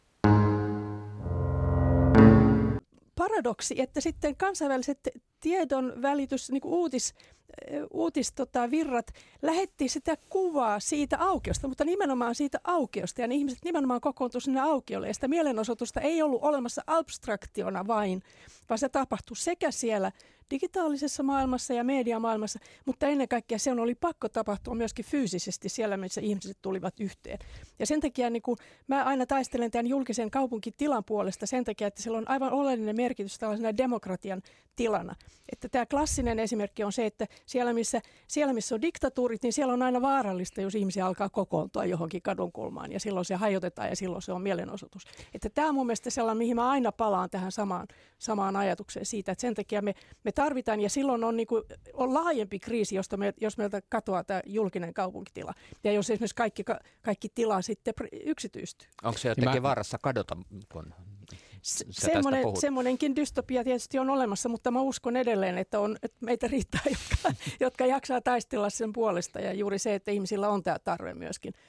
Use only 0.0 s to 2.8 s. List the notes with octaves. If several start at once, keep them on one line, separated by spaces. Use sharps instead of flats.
G#2
C2 F2
A2 C#3